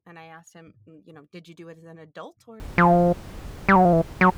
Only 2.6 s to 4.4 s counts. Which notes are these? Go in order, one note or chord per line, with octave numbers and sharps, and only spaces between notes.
F3
G3
F#3
F3
E3
F#3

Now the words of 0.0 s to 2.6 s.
And I asked him, "Mm, you know, did you do it as an adult or